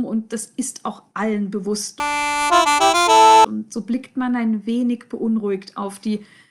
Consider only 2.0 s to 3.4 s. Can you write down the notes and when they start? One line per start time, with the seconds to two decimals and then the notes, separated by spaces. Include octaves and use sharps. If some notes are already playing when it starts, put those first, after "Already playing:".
Already playing: D4
2.51 E4 F4
2.66 D4
2.80 E4 G4
2.94 F4
3.08 E4 A4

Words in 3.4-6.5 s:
Und so blickt man ein wenig beunruhigt auf die,